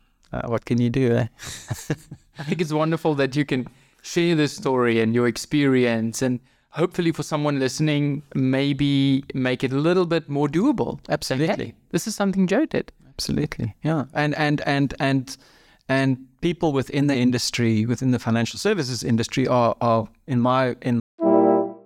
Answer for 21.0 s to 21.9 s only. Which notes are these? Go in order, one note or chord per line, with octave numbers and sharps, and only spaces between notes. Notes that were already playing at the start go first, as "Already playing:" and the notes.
A#2 G3 A#3 E4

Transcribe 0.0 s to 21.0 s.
uh, what can you do eh? I think it's wonderful that you can share this story and your experience and hopefully for someone listening, maybe make it a little bit more doable. Absolutely. Hey, this is something Joe did. Absolutely. Yeah. And and and and and people within the industry, within the financial services industry are are in my in